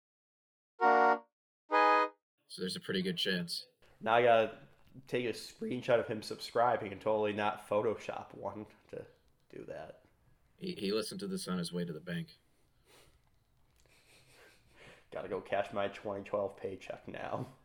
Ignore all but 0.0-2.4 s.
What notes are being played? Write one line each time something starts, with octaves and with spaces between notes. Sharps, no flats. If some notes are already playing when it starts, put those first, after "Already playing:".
A#3 D4 F#4 A#4
D#4 G#4 B4 D#5 G#5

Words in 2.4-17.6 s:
so there's a pretty good chance. Now I gotta take a screenshot of him subscribing and totally not Photoshop one to do that. He, he listened to this on his way to the bank. Gotta go cash my 2012 paycheck now.